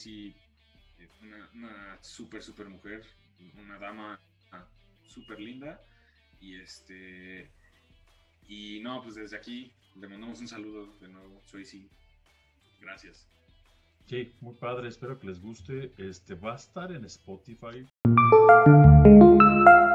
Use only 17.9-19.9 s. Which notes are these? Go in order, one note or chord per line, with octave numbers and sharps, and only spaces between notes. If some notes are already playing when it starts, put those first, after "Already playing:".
A#2
D6
A4
F5
D3
D2
G#3
F4
E6
F5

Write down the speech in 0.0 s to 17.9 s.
sí una, una súper, súper mujer. Una dama ah, súper linda. Y este. Y no, pues desde aquí le mandamos un saludo de nuevo. Soy sí. Gracias. Sí, muy padre, espero que les guste. Este va a estar en Spotify,